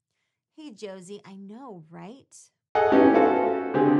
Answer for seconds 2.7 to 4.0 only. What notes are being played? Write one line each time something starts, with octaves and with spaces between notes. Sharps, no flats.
G#4 A4 D#5 F#5 G#5
B3 C#4 D#4 E4 G4
F4 F#4 A4 C5
D3 C4 G4 G#4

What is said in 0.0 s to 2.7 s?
Hey, Josie, I know, right?